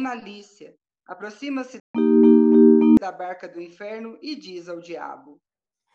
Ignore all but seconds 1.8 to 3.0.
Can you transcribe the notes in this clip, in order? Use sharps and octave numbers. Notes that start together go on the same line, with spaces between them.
A#3 D#4 G4
A#3 D#4 G4
A#3 D#4 G4
A#3 D#4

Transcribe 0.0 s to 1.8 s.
malícia, aproxima-se